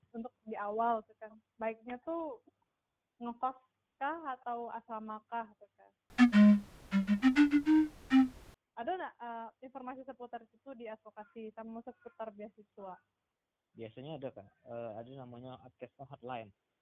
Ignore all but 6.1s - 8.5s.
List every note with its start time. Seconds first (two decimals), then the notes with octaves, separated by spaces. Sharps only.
6.19 B3
6.33 G#3
6.92 G3
7.08 G#3
7.22 C4
7.36 D4
7.51 D4
7.66 D#4
8.11 C4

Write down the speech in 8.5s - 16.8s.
Ada nggak eh, informasi seputar itu di advokasi sama seputar beasiswa? biasanya ada kan eh, ada namanya Adkesma Hotline